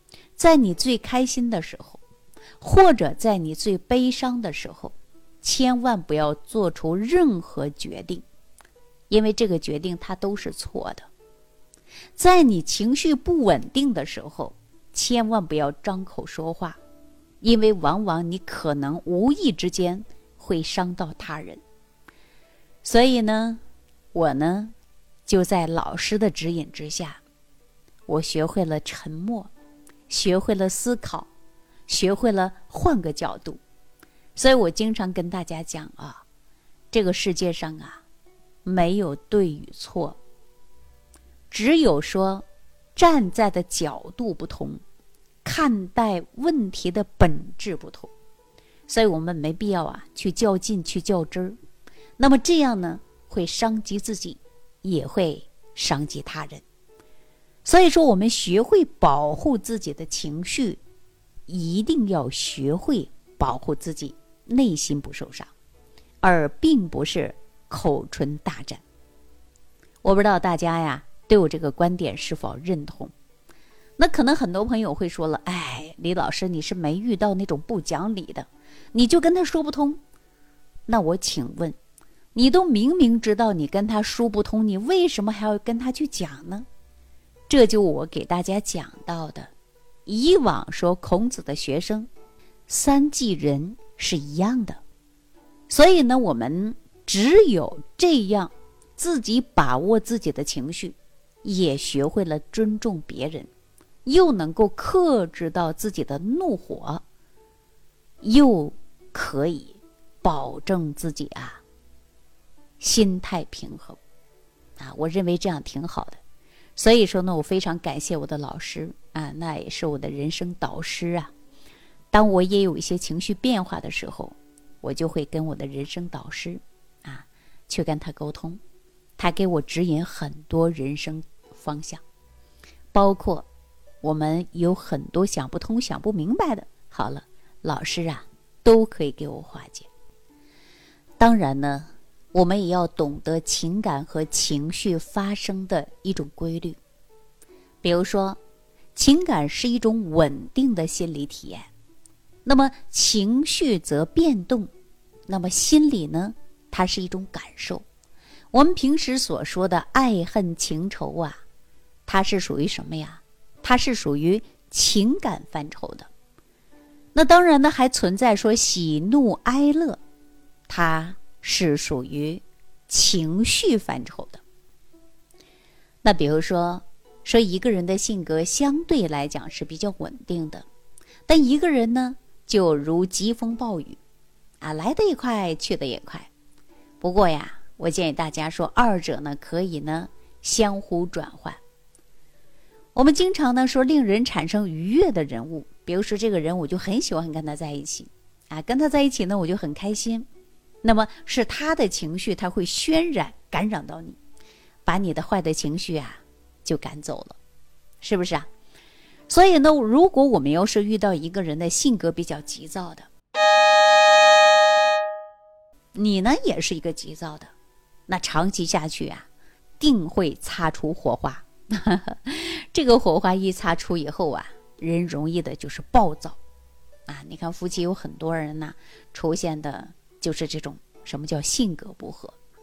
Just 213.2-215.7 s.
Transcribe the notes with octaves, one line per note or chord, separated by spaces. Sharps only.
D#5 G#5